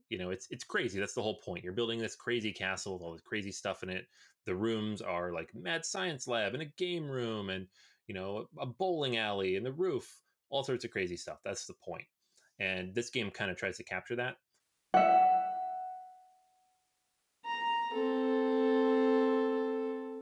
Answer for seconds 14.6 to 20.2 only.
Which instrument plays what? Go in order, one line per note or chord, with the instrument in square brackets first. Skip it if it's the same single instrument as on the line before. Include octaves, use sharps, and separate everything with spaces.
[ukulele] E5 F#5
[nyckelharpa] A#5
C4 A4